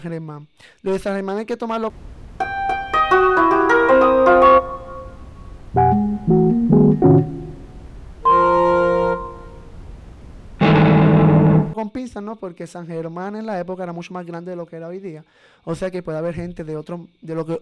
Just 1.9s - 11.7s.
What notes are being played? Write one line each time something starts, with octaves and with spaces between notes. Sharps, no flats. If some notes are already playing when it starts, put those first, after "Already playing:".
G5
G5
D#5
F#4
E4
G4
A#4
C4
D#6
F4
C#6
F2 B2 G4 F#5 G#5
G#3
E3 A3 F#4
A#3
D#3 G3 A3 B3 F#4 G#4
A2 C3 D#3 C#4 F4 F#4
F3 A#4 C6
G2 D#3 E3 G#3 A3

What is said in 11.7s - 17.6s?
con pinzas, ¿no? Porque San Germán en la época era mucho más grande de lo que era hoy día. O sea que puede haber gente de otro, de lo que